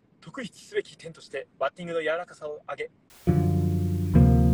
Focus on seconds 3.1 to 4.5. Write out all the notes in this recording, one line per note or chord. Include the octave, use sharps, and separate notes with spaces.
F#2 D3 F3
D2 C3 F3 A#3